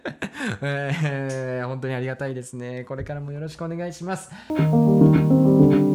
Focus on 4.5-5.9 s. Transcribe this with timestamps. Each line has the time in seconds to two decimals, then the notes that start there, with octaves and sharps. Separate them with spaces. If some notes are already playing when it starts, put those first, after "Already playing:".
Already playing: D#4
4.59 D#3
4.73 A#3
4.86 G3
5.01 D#3
5.16 D#3
5.30 C4
5.45 G3
5.59 D3
5.73 D3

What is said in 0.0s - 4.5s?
えー、本当にありがたいですね。これからもよろしくお願いします。